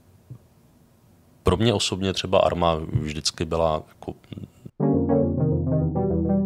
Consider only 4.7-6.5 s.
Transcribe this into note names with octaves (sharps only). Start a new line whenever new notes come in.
D3 G3 A#3 C#4
F2
D3 G3 A#3 C#4
F2
C3 D#3
F2
C3 D#3
E2
B2 G3
E2
B2 G3